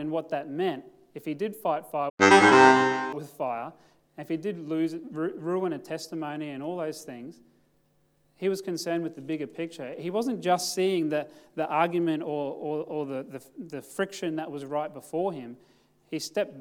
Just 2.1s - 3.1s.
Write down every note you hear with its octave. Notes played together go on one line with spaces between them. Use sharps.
G2
G3
G#2
C3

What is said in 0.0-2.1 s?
and what that meant if he did fight fire